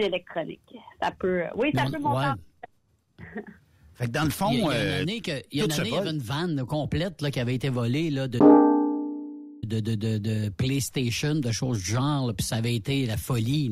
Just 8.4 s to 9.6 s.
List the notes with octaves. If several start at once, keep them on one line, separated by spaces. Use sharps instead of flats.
A#3 C4 D4 D#4 G4 G#4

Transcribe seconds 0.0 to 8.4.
l'électronique. Ça peut, euh, oui, ça Non, peut monter. ouais. Fait que dans le fond, Il y a, euh, une année, que, il y a une année, il y avait une vanne complète là, qui avait été volée là, de,